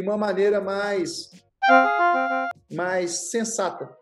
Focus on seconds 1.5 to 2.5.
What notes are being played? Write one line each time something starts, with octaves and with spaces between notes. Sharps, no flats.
G5
C4 F5
G#4
F4
C4
C4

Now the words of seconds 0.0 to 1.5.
uma maneira mais,